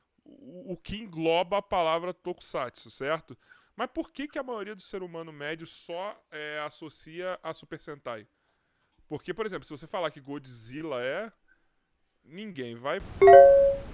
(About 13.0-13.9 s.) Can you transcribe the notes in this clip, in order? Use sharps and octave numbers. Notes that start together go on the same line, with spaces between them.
G4
F5
C#5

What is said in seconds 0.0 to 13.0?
o, o que engloba a palavra tokusatsu, certo? Mas por que, que a maioria do ser humano médio só é, associa a Super Sentai? Porque, por exemplo, se você falar que Godzilla é, ninguém vai.